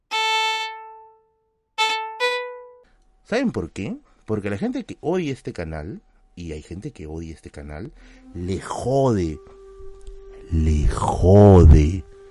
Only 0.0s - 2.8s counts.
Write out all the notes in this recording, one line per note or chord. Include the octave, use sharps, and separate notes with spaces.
A4
A4
B4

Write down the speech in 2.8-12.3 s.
¿Saben por qué? Porque la gente que odia este canal, y hay gente que odia este canal, le jode. Le jode